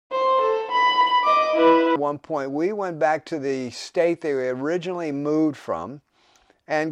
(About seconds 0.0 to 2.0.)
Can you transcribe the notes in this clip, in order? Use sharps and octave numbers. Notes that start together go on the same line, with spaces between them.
C5
A4
B5
D#5 D6
E4 B4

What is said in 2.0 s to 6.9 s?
one point we went back to the state they originally moved from and